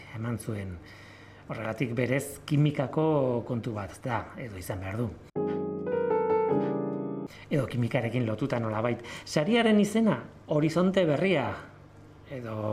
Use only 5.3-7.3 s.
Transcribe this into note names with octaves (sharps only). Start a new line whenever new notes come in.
F#2 D#3 G#3 C4 G#4
B4
A#4
A4
A4
C#3 E3 G3 A#3 D4 G#4